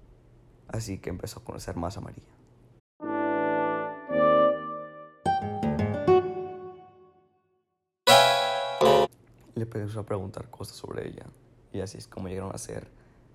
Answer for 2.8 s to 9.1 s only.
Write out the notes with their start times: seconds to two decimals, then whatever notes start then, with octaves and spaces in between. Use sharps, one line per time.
3.03 A1 E3 D4
4.09 D#2 C4 D5
5.26 G5
5.42 G#2
5.63 D2
5.79 G#2
5.94 D4
6.07 F#4
8.07 B4 C#5 E5 F5 G5 G#5
8.81 D2 C#3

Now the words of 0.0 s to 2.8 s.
Así que empezó a conocer más a María.